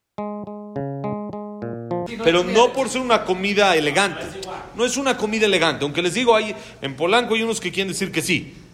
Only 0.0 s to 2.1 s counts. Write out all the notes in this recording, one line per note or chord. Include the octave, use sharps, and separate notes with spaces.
G#3
G#3
C#3
G#3
G#3
A#2
F3